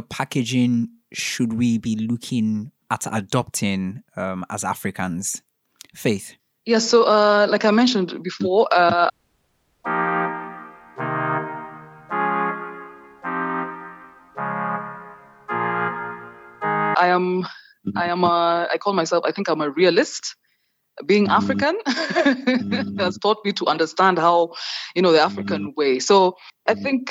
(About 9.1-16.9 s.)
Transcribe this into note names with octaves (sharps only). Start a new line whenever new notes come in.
F3 A#3 D#4 G4
C3 D#3 A#3 D#4
F3 G#3 C#4 F4 G#4
F3 C4 D#4 G4
C#3 F3 G#3
A#2 F3 A#3 F4 G#4
D#3 G#3 D#4 G#4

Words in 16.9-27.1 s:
I am I am a, I call myself, I think I'm a realist. Being mm. African mm. has taught me to understand how, you know, the African mm. way. So I think